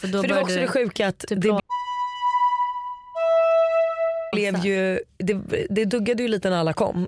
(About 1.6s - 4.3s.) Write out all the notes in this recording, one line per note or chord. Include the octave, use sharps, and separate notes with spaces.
B5
E5